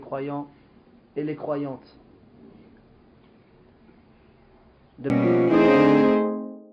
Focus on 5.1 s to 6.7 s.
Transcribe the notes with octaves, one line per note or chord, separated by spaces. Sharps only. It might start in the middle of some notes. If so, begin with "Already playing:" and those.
Already playing: B2 G3 A#3 C#4
F3
E3 A3 C4 D#4 G#4 C5
C#3
D3